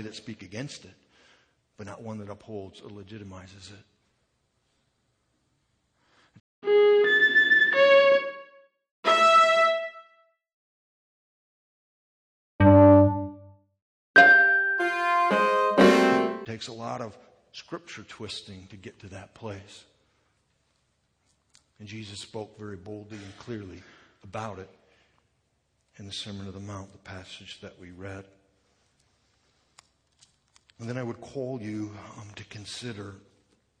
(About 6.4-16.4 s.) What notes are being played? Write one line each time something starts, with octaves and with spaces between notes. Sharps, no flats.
G#4
A6
C#5
E5
G2 D4
G4 F5 G6
F4
G#3 C5 D#5
G3 A3 A#3 C4 F#4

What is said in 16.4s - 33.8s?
takes a lot of scripture twisting to get to that place. And Jesus spoke very boldly and clearly about it in the Sermon of the Mount, the passage that we read. And then I would call you um, to consider